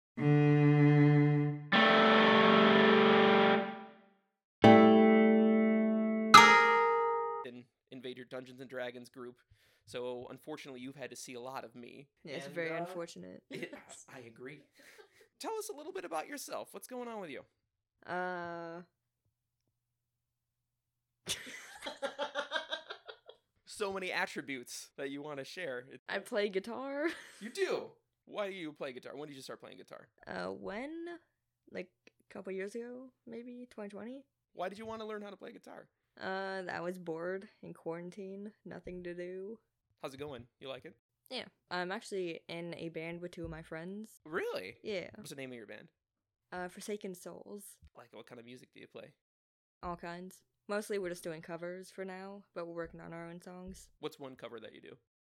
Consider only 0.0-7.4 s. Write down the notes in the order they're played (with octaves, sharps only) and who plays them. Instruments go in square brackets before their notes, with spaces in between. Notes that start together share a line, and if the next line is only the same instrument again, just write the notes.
[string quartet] D3
[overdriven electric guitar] G3 A3
[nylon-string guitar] G3 E4 D5 [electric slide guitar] A3
[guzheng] G#4 A#4 [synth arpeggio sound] D6 D#6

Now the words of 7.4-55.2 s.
and invade your Dungeons and Dragons group. So, unfortunately, you've had to see a lot of me. Yeah, it's And, very uh, unfortunate. it- I agree. Tell us a little bit about yourself. What's going on with you? Uh, So many attributes that you want to share. I play guitar. you do. Why do you play guitar? When did you start playing guitar? Uh, when? Like a couple years ago, maybe 2020. Why did you want to learn how to play guitar? Uh, I was bored in quarantine, nothing to do. How's it going? You like it? Yeah. I'm actually in a band with two of my friends. Really? Yeah. What's the name of your band? Uh, Forsaken Souls. Like, what kind of music do you play? All kinds. Mostly we're just doing covers for now, but we're working on our own songs. What's one cover that you do?